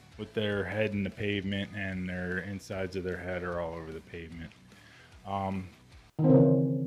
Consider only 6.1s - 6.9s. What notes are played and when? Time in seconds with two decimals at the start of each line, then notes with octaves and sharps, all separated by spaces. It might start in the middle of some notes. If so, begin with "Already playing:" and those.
6.19 D#3
6.24 C4
6.30 C#3
6.35 E3